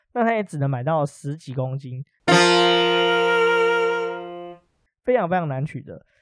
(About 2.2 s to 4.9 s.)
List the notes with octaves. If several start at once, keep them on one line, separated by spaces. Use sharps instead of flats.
F3 F4 A#4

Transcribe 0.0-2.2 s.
那他也只能买到十几公斤，